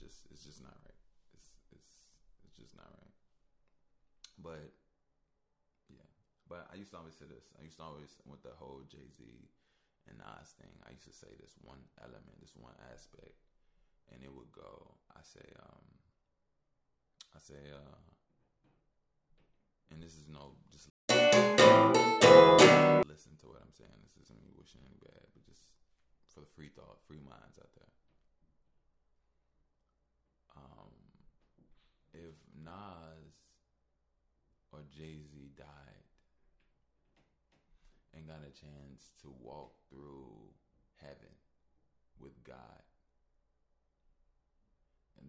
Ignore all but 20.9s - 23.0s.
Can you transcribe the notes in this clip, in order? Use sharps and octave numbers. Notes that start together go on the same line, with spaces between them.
D4 F#4
G#3
A2 C3 E3 F3
A4
D2 G#2 E3 G#4 B4
D3 D#3 F#3 G3 B3 D4